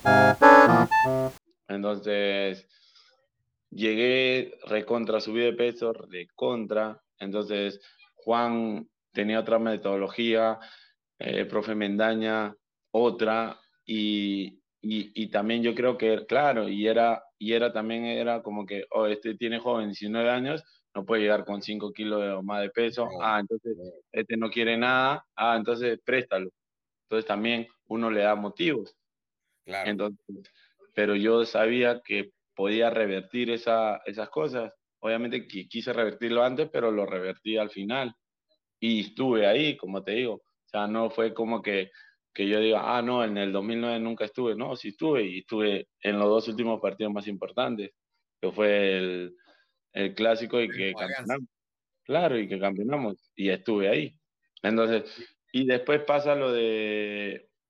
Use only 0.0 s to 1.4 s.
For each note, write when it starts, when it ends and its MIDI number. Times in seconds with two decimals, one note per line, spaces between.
0.06 0.31 44
0.06 0.31 48
0.06 0.31 77
0.06 0.31 80
0.42 0.66 61
0.42 0.66 62
0.42 0.66 69
0.42 0.66 71
0.42 0.66 73
0.67 0.83 46
0.67 0.83 52
0.67 0.83 53
0.67 0.83 58
0.67 0.83 59
0.67 0.83 65
0.91 1.04 81
1.05 1.27 48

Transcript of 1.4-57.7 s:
Entonces, llegué recontra, subí de peso, recontra. Entonces, Juan tenía otra metodología, el eh, profe Mendaña otra, y, y, y, también yo creo que, claro, y era, y era también, era como que, oh, este tiene joven, 19 años, no puede llegar con 5 kilos o más de peso, ah, entonces este no quiere nada, ah, entonces préstalo. Entonces también uno le da motivos. Claro. Entonces, pero yo sabía que podía revertir esa, esas cosas. Obviamente quise revertirlo antes, pero lo revertí al final. Y estuve ahí, como te digo. O sea, no fue como que que yo diga, ah, no, en el 2009 nunca estuve. No, sí estuve y estuve en los dos últimos partidos más importantes, que fue el, el clásico y que campeonamos. Claro, y que campeonamos y estuve ahí. Entonces, y después pasa lo de